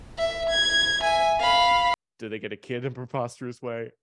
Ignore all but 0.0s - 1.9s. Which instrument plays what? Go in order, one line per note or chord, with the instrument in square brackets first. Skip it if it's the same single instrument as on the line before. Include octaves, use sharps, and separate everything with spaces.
[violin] E5
G#6
E5 G#5
F5 B5